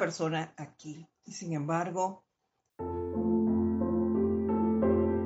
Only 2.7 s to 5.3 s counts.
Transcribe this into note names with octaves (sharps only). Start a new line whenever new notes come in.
F2 A4
F3 A3 C4
F2
F3 A3 C4
F2 G4
F3 A3 C4 A4
F2 G4 C5